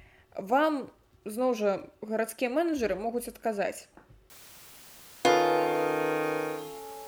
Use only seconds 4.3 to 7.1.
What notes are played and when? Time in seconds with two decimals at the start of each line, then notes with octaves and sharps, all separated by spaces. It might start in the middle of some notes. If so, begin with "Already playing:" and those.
5.25 D#3 C#4 F4 A4 B4 D#5